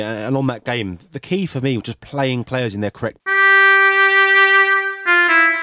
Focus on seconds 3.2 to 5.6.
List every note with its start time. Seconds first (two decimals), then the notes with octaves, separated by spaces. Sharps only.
3.28 G4
5.06 F4
5.29 E4